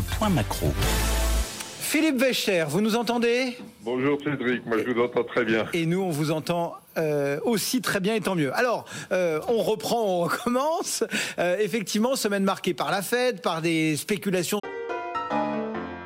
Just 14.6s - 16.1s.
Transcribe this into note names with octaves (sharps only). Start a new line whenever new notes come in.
G4 A#4
F4 B4 F6
A#5 E6
D2 D4 B4 D#5 G#5 D6
A3
F2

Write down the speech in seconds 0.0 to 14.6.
point macro. Philippe Wechter, vous nous entendez? Bonjour Cédric, moi je vous entends très bien. Et nous on vous entend euh, aussi très bien et tant mieux. Alors, euh, on reprend, on recommence. Euh, effectivement, semaine marquée par la Fed, par des spéculations